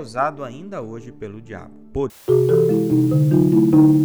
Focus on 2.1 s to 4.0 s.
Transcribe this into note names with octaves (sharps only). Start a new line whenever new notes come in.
C3 F#4 G#4
E3 G4 A4
G#3 E4
C3 D#4
D3
F#3 D#4 F4
A3 E4
D3 D#4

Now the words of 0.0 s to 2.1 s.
usado ainda hoje pelo diabo. Por